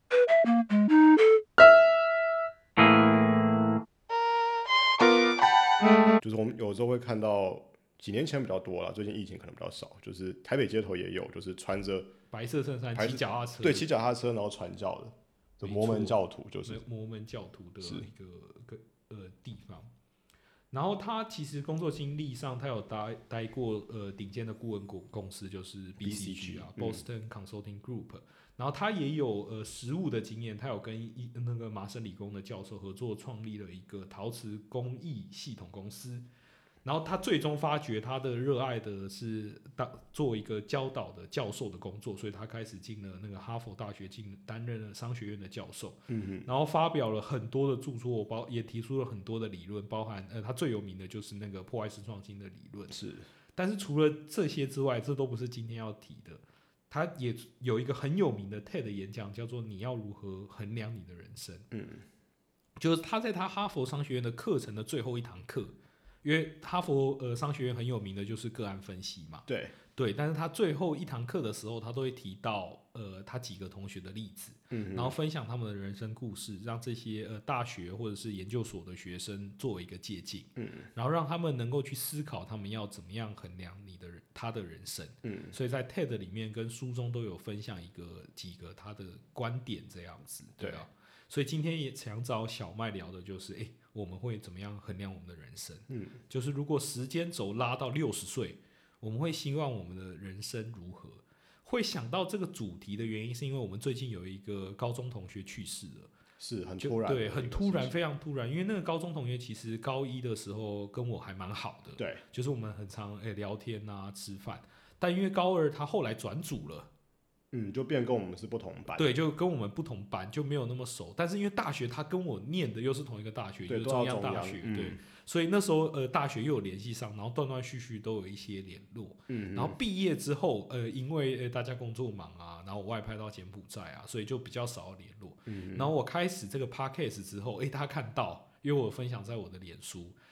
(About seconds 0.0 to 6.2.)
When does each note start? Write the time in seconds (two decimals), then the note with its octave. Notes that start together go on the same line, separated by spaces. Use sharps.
0.11 B4
0.28 E5
0.46 A#3
0.70 G#3
0.89 D#4
1.18 A4
1.58 E5 F6
2.77 A2 E3 A#3 G#4
4.10 A#4
4.68 C6
5.01 B3 F4 A#4 D6
5.42 F#5 G5 A5 B5
5.81 G#3 A3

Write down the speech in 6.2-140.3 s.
就是我们有时候会看到，几年前比较多了，最近疫情可能比较少。就是台北街头也有，就是穿着白色衬衫白骑脚踏车，对骑脚踏车然后传教的，就摩门教徒，就是摩门教徒的是一个个呃地方。然后他其实工作经历上，他有待待过呃顶尖的顾问公公司，就是 BCG 啊，Boston Consulting Group。然后他也有呃实务的经验，他有跟一那个麻省理工的教授合作，创立了一个陶瓷工艺系统公司。然后他最终发觉他的热爱的是当做一个教导的教授的工作，所以他开始进了那个哈佛大学，进担任了商学院的教授。嗯然后发表了很多的著作，包也提出了很多的理论，包含呃，他最有名的就是那个破坏式创新的理论，。是但是除了这些之外，这都不是今天要提的。他也有一个很有名的 TED 演讲，叫做“你要如何衡量你的人生”。嗯，就是他在他哈佛商学院的课程的最后一堂课，因为哈佛呃商学院很有名的就是个案分析嘛，对，对。但是他最后一堂课的时候，他都会提到呃他几个同学的例子，嗯然后分享他们的人生故事，让这些呃大学或者是研究所的学生作为一个借鉴，嗯，然后让他们能够去思考他们要怎么样衡量你的人他的人生。嗯所以在 TED 里面跟书中都有分享一个几个他的观点这样子，对啊。所以今天也想找小麦聊的就是，诶，我们会怎么样衡量我们的人生？嗯，就是如果时间轴拉到六十岁，我们会希望我们的人生如何？会想到这个主题的原因，是因为我们最近有一个高中同学去世了，是很突然对，很突然，非常突然。因为那个高中同学其实高一的时候跟我还蛮好的，对，就是我们很常诶、聊天啊、吃饭。但因为高二他后来转组了，嗯，就变跟我们是不同班，对，就跟我们不同班，就没有那么熟。但是因为大学他跟我念的又是同一个大学，就是中央央大学，嗯对，所以那时候呃大学又有联系上，然后断断续续都有一些联络。嗯，然后毕业之后，呃，因为呃大家工作忙啊，然后我外派到柬埔寨啊，所以就比较少联络。嗯，然后我开始这个 podcast 之后，诶，他看到，因为我分享在我的脸书，